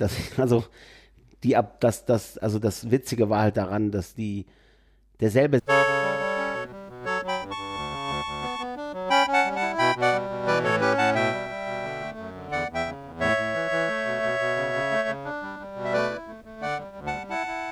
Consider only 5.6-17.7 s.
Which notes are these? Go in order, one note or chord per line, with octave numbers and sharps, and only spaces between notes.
C#3 A4 C#5
C#3
G3
G3
C#4
B2
G3
B2
F#3 A4 C#5
F#3
G5 B5
G2
A5 C#6
G2
D2
C#3
D2
D2
B3
B3
D4
F#3
C#4 G5 B5
C#4
F#5 A5
G3
F#5 A5
E4
B2 G5 B5
B2
D5 F#5
G3
B2
E3 B4 D5
A2 A4 C#5
C#4 G4 B4
A2 F#5 A5
B2 E5 G5
G3
G3
B2
D3
A3
F#2
D3
E2 D5 F#5
E2
E5 G5
C#3
E2
A2 C#5 E5
A2
E3
E3
A3
B2
B2
B2
C#3
C#3
A3
C#3
D4
G3
G3
B2
E5
A3 B4 D5
E4
A3
A3
D3 D5 F#5
G3
D2
F#5 A5
G3
E4 F#5 A5
E4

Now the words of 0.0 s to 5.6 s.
dass ich, also, die ab, das, das, also das Witzige war halt daran, dass die, derselbe